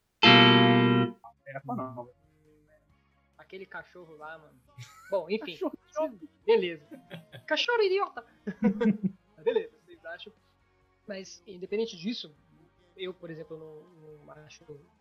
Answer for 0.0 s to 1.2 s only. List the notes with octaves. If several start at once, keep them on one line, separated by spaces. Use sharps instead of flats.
B2 G3 A#3 F4 A4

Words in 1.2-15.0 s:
Não é não. Aquele cachorro lá, mano. Bom, enfim. beleza. Cachorro idiota! Beleza, vocês acham. Mas, independente disso, eu, por exemplo, não, não acho